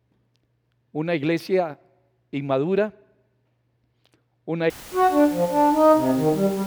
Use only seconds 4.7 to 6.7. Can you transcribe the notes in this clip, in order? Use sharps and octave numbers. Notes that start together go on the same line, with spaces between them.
F#4
D4
F3
D4
D#4
C3
D#3
G3
G3